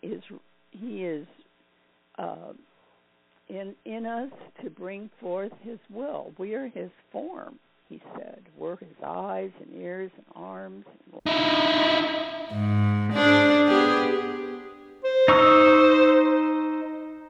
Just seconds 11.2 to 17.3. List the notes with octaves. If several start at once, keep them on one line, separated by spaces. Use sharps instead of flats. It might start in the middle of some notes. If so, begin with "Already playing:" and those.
D#4 E4
G#2
D4 G#4 C5
B3 G4 G#4
C5
D#4 C#6 E6